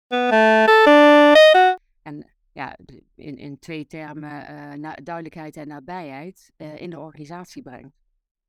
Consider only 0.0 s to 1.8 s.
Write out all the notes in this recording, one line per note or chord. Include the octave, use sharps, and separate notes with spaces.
B3
A3
A4
D4
D#5
F#4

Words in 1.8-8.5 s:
En ja, in, in twee termen uh, duidelijkheid en nabijheid uh, in de organisatie brengt.